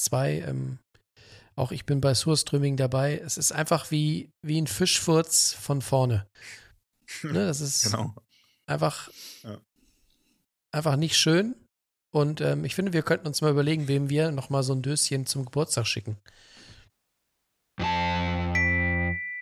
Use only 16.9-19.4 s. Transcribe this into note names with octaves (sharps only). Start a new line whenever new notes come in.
F2 E4 A5
B6 D7